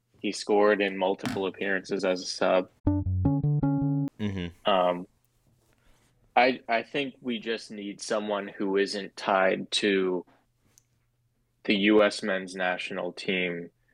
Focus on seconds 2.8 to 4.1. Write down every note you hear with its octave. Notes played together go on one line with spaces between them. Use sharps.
F#2 D4
F#2
D3 C#4
D3
D3 C#4
D3